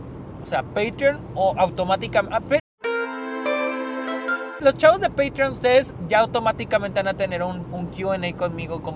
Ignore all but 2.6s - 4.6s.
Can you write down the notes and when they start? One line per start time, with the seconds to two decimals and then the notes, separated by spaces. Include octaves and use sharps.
2.84 C4 E4 A4 A#4 C5
3.46 D5
4.07 E5
4.28 F5